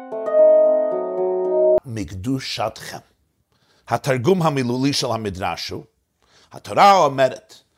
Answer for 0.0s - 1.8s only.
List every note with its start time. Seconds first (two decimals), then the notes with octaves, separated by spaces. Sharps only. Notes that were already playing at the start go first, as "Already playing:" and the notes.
Already playing: C4 F#5
0.12 A3
0.26 D#5
0.38 D#4
0.65 C4
0.91 F#3
1.17 F#3
1.45 D#4